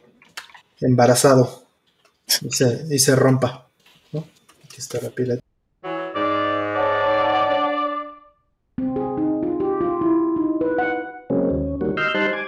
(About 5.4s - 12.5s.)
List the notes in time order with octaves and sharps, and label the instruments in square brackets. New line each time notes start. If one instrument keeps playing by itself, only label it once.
[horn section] E3 F#3
[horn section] G#2 [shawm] D5
[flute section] C#5 F#5 A5 [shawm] D5
[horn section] D4
[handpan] C4
G#4
D#4
F4
G4
F4
E4
D#4
B4
F#5
[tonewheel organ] C#3 F#3 G#3 A#3 C4 C#4
D#2 C#4
D#3 G3 A#3 F#4
D#5 C6 E6 F6 G6
G3 D#4 C5 A5 C6 F#6
G#5 D6 G#6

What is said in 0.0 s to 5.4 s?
embarazado y se, rompa. Aquí está la pila.